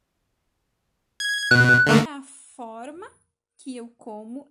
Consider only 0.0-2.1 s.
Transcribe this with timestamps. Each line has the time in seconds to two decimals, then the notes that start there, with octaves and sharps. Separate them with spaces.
1.20 G#6
1.51 B2 F#6
1.87 D3 A3 A#3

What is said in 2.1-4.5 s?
a forma que eu como,